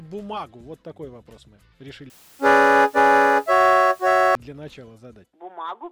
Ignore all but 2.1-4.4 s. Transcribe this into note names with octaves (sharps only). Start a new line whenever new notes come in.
C#4 G#4 B4 D5
C#4 G#4 B4 D5
F#4 C#5 E5
F#4 C#5 E5